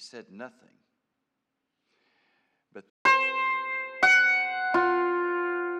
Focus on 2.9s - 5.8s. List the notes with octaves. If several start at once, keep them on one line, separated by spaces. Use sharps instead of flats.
C5
F#5
F4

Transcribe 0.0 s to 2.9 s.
said nothing. But